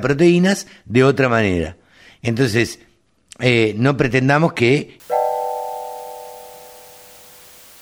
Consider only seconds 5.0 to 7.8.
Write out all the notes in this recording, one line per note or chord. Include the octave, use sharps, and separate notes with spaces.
B4 D5 D#5 F#5 G5 A5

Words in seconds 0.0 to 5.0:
proteínas de otra manera. Entonces, eh, no pretendamos que